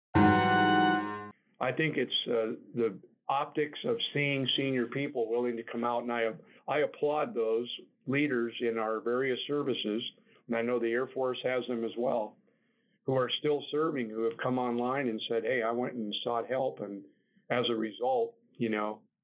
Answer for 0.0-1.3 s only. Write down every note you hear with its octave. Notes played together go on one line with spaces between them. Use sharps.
G#2 E3 F#3 G3 F#5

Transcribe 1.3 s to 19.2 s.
I think it's uh, the optics of seeing senior people willing to come out, and I I applaud those leaders in our various services, and I know the Air Force has them as well, who are still serving, who have come online and said, "Hey, I went and sought help, and as a result, you know,